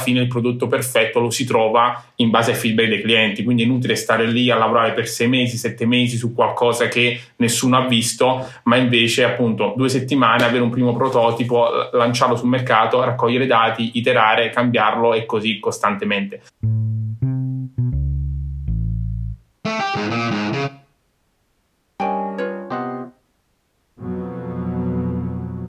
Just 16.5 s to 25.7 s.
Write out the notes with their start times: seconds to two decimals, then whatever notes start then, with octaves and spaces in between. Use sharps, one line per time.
16.63 A2
17.22 C3
17.78 B2
17.92 C#2
18.68 A1
19.65 A3
19.80 G4
19.96 G#2
20.11 A#2
20.31 G#2
20.53 C#3
22.00 G3 C#4 D4 A#4 D#5 G5 G#5
22.38 F4 B4 C#5
22.70 C3 B3 G4 D#5 F#5 C6
23.99 F2 B2 F#3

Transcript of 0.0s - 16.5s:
fine il prodotto perfetto lo si trova in base ai feedback dei clienti. Quindi è inutile stare lì a lavorare per sei mesi sette mesi su qualcosa che nessuno ha visto ma invece appunto due settimane settimane avere un primo prototipo, lanciarlo sul mercato, raccogliere dati, iterare, cambiarlo e così costantemente.